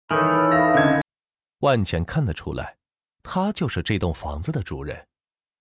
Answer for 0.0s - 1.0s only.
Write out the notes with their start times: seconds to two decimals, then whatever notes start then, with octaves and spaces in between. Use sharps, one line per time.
0.11 D#3 E3 A4 B4 C#5 B5
0.52 E5 F5 A#6
0.74 D3 C4 C#4 D#4 G#6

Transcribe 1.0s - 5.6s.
万钱看得出来，他就是这栋房子的主人。